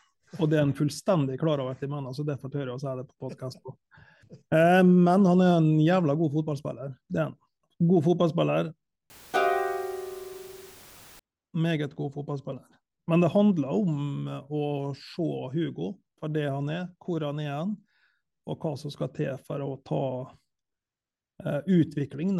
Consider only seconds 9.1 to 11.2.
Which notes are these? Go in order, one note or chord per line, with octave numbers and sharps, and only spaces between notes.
F#4 G4 C5 D#5 F5 G5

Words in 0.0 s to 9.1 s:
Og det er han fullstendig klar over til mennene, så derfor tør jeg å si det på podkast. Eh, men han er en jævla god fotballspiller. Det er han. God fotballspiller.